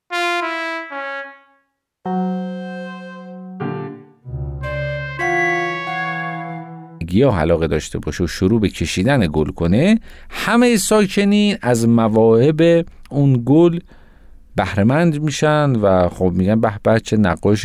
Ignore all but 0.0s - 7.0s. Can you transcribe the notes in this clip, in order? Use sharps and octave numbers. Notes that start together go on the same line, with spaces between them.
F4
E4
C#4
F#3 C5
A#2 D3 G4
C#2 B2
C#3 C5 D5
E3 F4 C#5 F5 F#5 B6
E3 F5 F#5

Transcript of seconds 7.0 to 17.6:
گیاه علاقه داشته باشه و شروع به کشیدن گل کنه همه ساکنین از مواهب اون گل بهرهمند میشن و خب میگن به به چه نقاش